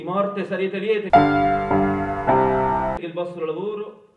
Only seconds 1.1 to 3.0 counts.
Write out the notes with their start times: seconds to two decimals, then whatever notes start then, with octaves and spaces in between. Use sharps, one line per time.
1.13 G2 D3 G3 F5
1.70 G2 D3 G3
2.27 C2 C3 G3